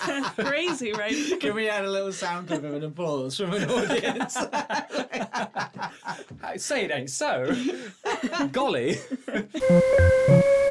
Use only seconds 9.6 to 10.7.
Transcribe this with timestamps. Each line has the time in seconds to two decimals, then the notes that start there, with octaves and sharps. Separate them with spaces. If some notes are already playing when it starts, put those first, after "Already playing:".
Already playing: C5
9.69 F3
9.93 C#5
9.98 F2 C5
10.28 C#3 F3 C#5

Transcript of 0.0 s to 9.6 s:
Crazy, right? Can we add a little sound clip of an applause from an audience? I say it ain't so. Golly.